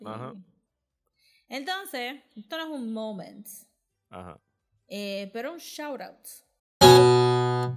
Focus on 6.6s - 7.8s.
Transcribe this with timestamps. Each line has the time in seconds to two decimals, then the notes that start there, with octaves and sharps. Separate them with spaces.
6.81 B2 C#4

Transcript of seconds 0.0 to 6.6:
y- Ajá. Entonces, esto no es un moment, Ajá, eh, pero un shout out